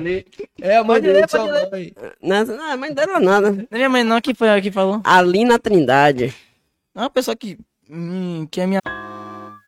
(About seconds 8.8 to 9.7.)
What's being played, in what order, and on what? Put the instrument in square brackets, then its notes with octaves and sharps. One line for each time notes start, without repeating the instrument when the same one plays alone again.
[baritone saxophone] G#2 [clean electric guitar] E4 F#4 C5 [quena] D6 [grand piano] G#6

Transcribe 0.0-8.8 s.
ler? É a mãe dele, ler, sua mãe. Não, não, a mãe dela nada. Não é minha mãe não que foi a que falou. Alina Trindade. É uma pessoa que, hum, que é minha